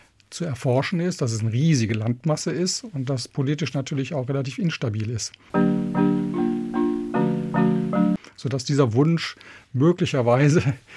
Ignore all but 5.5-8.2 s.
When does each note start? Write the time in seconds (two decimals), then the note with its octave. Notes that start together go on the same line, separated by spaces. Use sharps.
5.54 D3 F#3 A#3 D4 G4
5.95 D3 F#3 A#3 D4 G4
6.34 A#3 D4 F4
6.74 A#3 D4 F4
7.14 D3 F3 A3 C#4 F#4
7.54 D3 F3 A3 C#4 F#4
7.93 F#3 A3 D4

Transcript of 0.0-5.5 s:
zu erforschen ist, dass es eine riesige Landmasse ist und dass politisch natürlich auch relativ instabil ist,